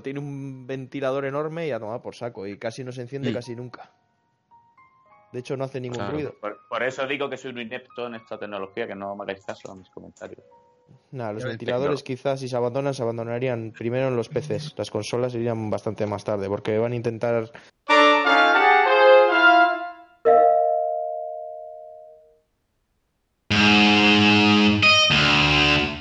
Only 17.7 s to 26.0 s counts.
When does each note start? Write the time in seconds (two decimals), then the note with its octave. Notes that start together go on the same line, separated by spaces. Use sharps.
17.89 D4 A4 C#5 A#5 D6
18.26 C#4 D#4 F4 A4 F5
18.54 G4 G#4 F#5 A5
18.85 F4 G#4 C5
19.29 E4 F4 F5
20.25 A#4 D#5 F5
23.51 G#2
24.83 D#5
25.11 D2